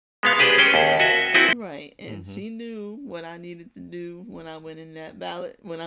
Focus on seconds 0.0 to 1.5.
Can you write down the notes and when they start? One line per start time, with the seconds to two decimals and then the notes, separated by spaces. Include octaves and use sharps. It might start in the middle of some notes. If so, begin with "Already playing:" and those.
0.23 G#3 B3 F5
0.38 D4 G4 G#4 B4 C5 G5
0.58 C#4 C5 G5
0.74 D#2
1.00 F#4 D#5 E5
1.34 C4 E4 F#4 A4 G5 G#5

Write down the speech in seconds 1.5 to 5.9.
Right. And mm-hmm. she knew what I needed to do when I went in that ballot, when I